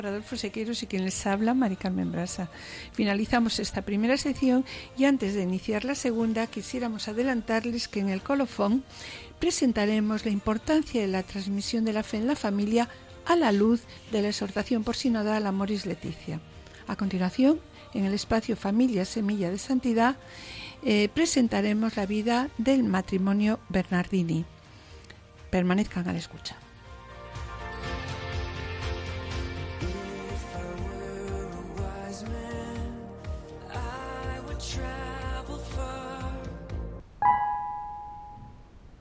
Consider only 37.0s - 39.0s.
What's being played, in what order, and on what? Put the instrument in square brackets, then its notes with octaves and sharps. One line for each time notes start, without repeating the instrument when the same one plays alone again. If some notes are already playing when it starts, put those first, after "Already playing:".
[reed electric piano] G#5 B5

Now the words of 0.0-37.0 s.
Adolfo Sequeros y quien les habla, Mari Carmen Brasa. Finalizamos esta primera sección y antes de iniciar la segunda quisiéramos adelantarles que en el colofón presentaremos la importancia de la transmisión de la fe en la familia a la luz de la exhortación por sinodal Amoris Leticia. A continuación, en el espacio Familia Semilla de Santidad, eh, presentaremos la vida del matrimonio Bernardini. Permanezcan a la escucha.